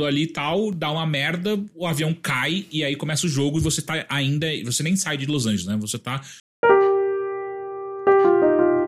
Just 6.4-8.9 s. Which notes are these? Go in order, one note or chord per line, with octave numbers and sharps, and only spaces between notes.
A#4
G4
G4
F4
D#4
F4